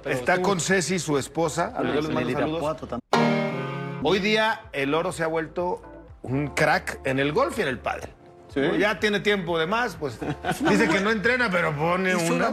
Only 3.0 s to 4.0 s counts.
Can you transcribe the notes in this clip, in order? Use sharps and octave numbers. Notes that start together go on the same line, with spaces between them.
D#3 G3 A#3 A#4
C#3 F3